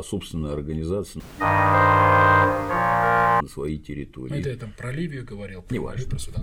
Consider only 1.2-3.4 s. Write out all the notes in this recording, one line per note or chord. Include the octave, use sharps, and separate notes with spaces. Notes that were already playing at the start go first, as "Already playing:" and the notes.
G2 D#3 D#5
C5
A#2 F3 C#5
A#4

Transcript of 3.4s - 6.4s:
на своей территории. Это я там про Ливию говорил, про, не важно, про Судан.